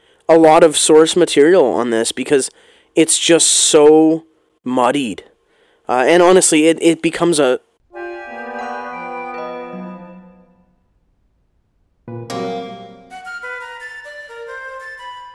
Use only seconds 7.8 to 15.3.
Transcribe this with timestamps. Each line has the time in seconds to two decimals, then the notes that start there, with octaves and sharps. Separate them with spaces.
7.93 F4 G4 D5 G#5
8.28 A#3 B3
8.59 F#5 C#6 F#6
8.91 F3 B4 G5
9.34 B4 D#5 A5
9.73 F#3
12.08 A#2 B4
12.30 F#3 G3 A#3 C4
13.11 F#5
13.26 F6
13.43 B4
13.61 A#5
13.81 A6
14.05 D5
14.29 A#4
14.47 C5
14.80 A6
14.98 B5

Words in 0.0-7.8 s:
a lot of source material on this because it's just so muddied. Uh, and honestly, it, it becomes a,